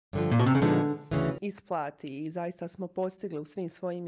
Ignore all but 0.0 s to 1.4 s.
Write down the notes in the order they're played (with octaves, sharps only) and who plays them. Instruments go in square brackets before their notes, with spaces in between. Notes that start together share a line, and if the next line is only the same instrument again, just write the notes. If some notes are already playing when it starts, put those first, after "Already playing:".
[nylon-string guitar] G2 D3 F3
[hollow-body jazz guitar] A#2
B2
C3
C#3
[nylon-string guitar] A#2 F3 G#3 B3 D#4 [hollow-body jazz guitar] D3
[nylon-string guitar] D2 C#3 E3